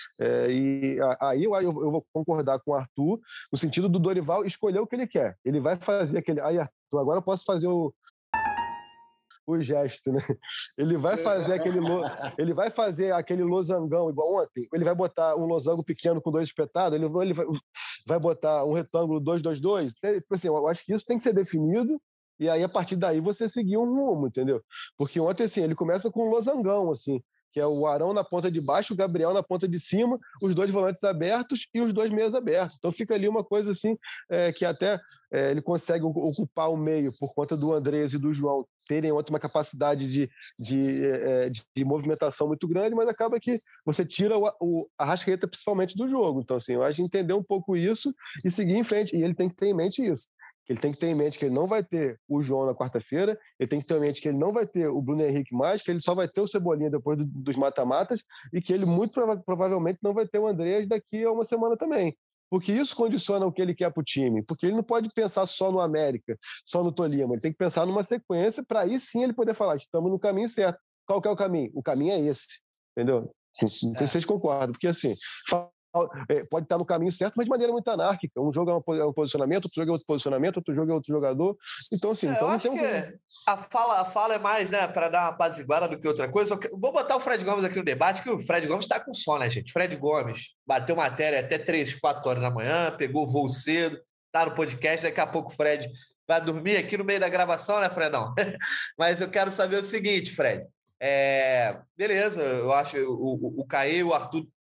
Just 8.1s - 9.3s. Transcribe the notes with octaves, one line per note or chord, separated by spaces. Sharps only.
A5
G#5
A#5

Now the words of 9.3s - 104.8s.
o gesto, né? Ele vai fazer aquele ele vai fazer aquele losangão igual ontem. Ele vai botar um losango pequeno com dois espetados. Ele, ele vai, vai botar um retângulo 2-2-2. Né? Tipo assim, eu acho que isso tem que ser definido e aí a partir daí você seguir um rumo, entendeu? Porque ontem assim ele começa com um losangão assim que é o Arão na ponta de baixo, o Gabriel na ponta de cima, os dois volantes abertos e os dois meias abertos. Então fica ali uma coisa assim é, que até é, ele consegue ocupar o meio por conta do Andrés e do João terem outra uma capacidade de, de, é, de, de, movimentação muito grande, mas acaba que você tira o, o Arrascaeta principalmente do jogo. Então, assim, eu acho entender um pouco isso e seguir em frente. E ele tem que ter em mente isso ele tem que ter em mente que ele não vai ter o João na quarta-feira, ele tem que ter em mente que ele não vai ter o Bruno Henrique mais, que ele só vai ter o Cebolinha depois do, dos mata-matas e que ele muito prova provavelmente não vai ter o Andreas daqui a uma semana também. Porque isso condiciona o que ele quer para o time. Porque ele não pode pensar só no América, só no Tolima. Ele tem que pensar numa sequência para aí sim ele poder falar: estamos no caminho certo. Qual que é o caminho? O caminho é esse. Entendeu? Não sei se vocês concordam, porque assim, é, pode estar no caminho certo, mas de maneira muito anárquica. Um jogo é, é um posicionamento, outro jogo é outro posicionamento, outro jogo é outro jogador. Então, assim, é, então eu acho que a fala, a fala é mais, né, para dar uma apaziguada do que outra coisa. Vou botar o Fred Gomes aqui no debate, que o Fred Gomes está com sono, né, gente? Fred Gomes bateu matéria até 3, 4 horas da manhã, pegou voo cedo, tá no podcast, daqui a pouco o Fred vai dormir aqui no meio da gravação, né, Fredão? mas eu quero saber o seguinte, Fred. É, beleza, eu acho o, o, o Caê e o Arthur